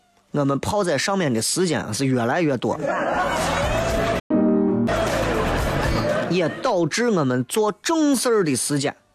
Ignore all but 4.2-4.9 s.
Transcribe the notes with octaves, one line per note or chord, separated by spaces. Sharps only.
G3 A#3 D#4
A#2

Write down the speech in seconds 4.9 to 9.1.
也导致我们做正事儿的时间